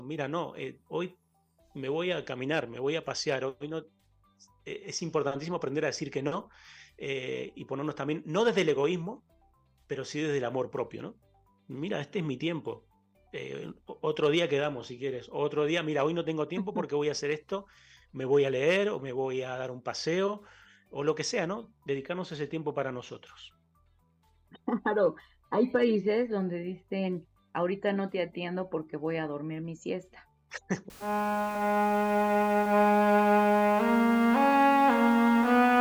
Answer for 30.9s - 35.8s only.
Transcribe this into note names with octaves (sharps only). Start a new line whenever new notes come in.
G#3
G#3
G#3
A#3
C#4
A#3
B3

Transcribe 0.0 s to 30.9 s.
Mira, no, eh, hoy me voy a caminar, me voy a pasear, hoy no. Eh, es importantísimo aprender a decir que no eh, y ponernos también, no desde el egoísmo, pero sí desde el amor propio, ¿no? Mira, este es mi tiempo. otro día quedamos, si quieres. Otro día, mira, hoy no tengo tiempo porque voy a hacer esto, me voy a leer o me voy a dar un paseo o lo que sea, ¿no? Dedicarnos ese tiempo para nosotros. Claro, hay países donde dicen, ahorita no te atiendo porque voy a dormir mi siesta.